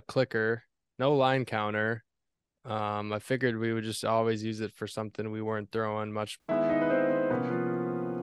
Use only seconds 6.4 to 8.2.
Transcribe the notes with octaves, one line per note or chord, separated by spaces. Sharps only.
D#3 G#3 B3 E4 E5
D#4 D#5
B4
C4 C5
C4 C5
C3 F3 A#3 B3 C#4 B4
F3 F4